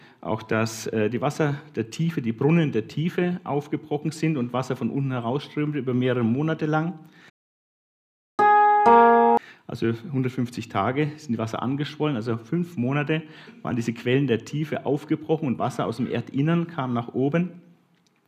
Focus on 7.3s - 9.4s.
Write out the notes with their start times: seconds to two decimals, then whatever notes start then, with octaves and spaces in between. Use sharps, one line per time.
8.39 G#4
8.86 A#3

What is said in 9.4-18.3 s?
Also 150 Tage sind die Wasser angeschwollen, also fünf Monate waren diese Quellen der Tiefe aufgebrochen und Wasser aus dem Erdinnern kam nach oben.